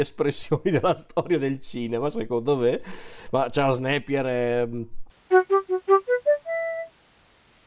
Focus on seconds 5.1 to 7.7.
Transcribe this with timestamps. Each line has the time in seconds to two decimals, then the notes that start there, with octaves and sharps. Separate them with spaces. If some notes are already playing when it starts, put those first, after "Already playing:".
5.31 F#4
5.50 G4
5.69 F#4
5.88 G4
6.07 B4
6.26 D5
6.45 E5